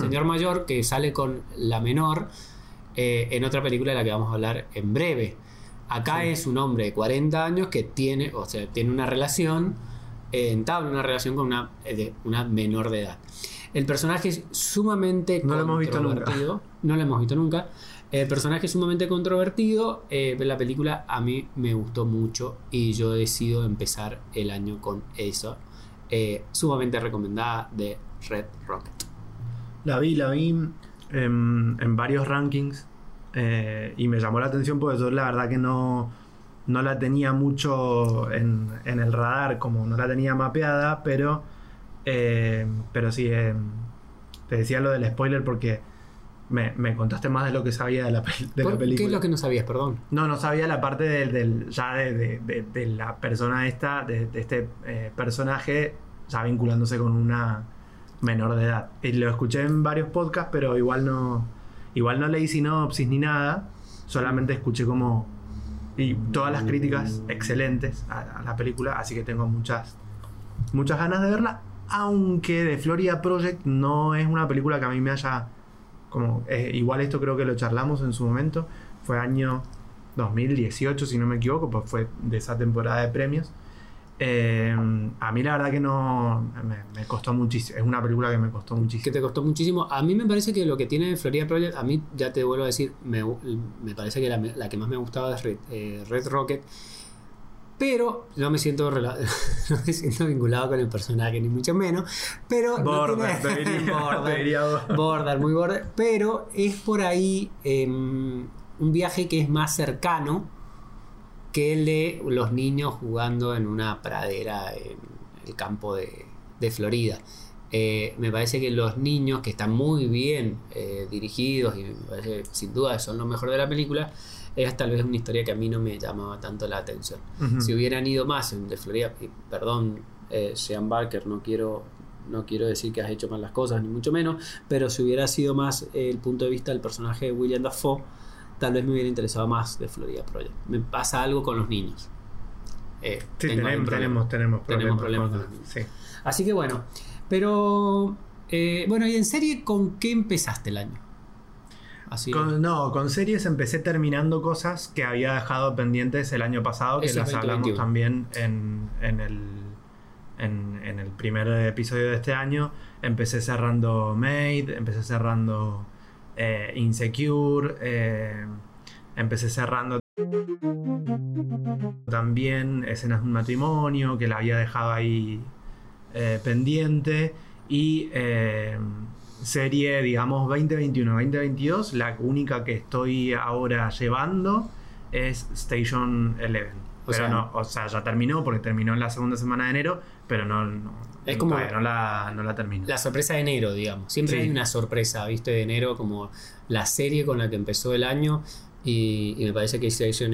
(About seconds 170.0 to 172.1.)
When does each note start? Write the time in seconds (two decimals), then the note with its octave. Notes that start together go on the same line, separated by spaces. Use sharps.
170.17 F3 G#4
170.32 G#4
170.48 F4
170.62 D#3 D#4
170.84 C4
171.05 C3 A#3
171.35 D#4
171.50 A#3
171.64 A#3
171.80 G#3